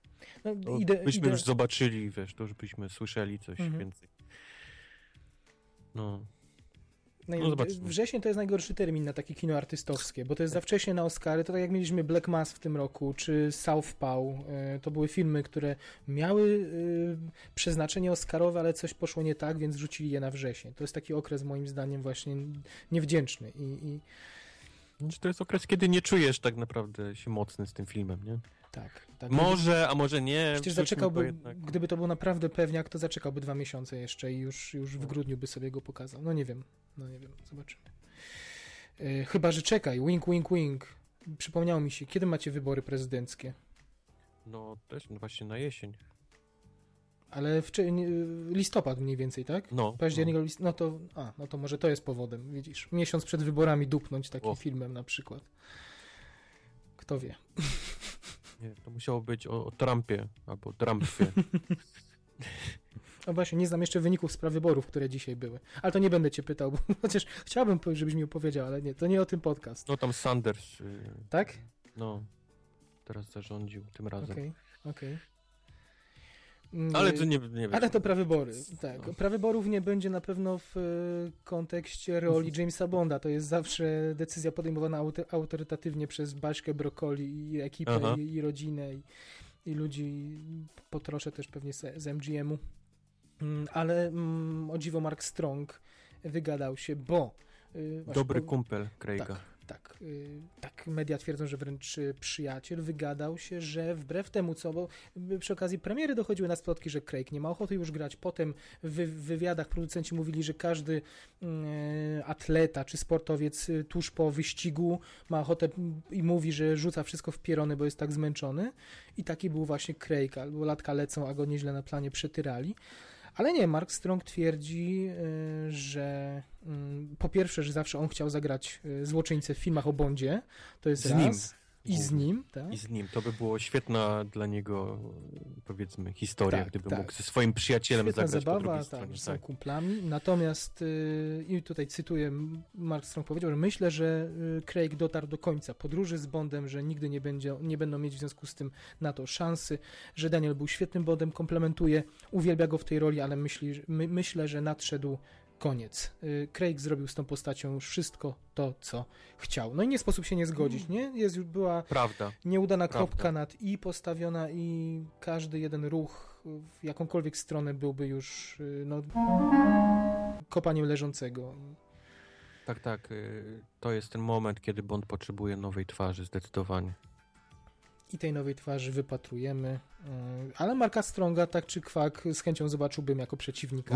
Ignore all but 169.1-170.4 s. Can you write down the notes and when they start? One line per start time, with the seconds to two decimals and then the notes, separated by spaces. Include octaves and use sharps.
169.15 A#3
169.27 F#3
169.39 D4
169.51 C#4
169.63 G#3